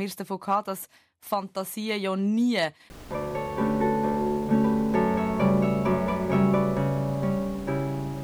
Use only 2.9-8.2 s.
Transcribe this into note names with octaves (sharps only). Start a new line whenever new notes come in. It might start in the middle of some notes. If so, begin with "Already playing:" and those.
D2 B4 D5
A4 C#5
D3 A3 C#4 G4 B4
F#4 A4
D2
D3 A3 C#4
G4 B4
F#2 A4 C#5
C#5 E5
C#3 G3 B4 D5
C#5 E5
F#2 B4 D5
B4 D5
C#3 G3 C#5 E5
B4 D5
C#3
G3 C#4
C#3 E4 G4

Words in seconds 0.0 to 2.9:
wir es davon gehabt, dass Fantasien ja nie